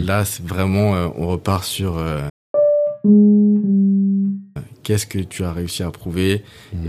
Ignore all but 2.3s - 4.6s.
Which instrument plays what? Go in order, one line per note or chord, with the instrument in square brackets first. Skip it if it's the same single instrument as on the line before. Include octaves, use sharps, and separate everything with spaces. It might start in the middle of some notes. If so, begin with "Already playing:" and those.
[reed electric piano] D5
G#3
G3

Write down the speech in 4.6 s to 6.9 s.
qu'est-ce que tu as réussi à prouver Hmm.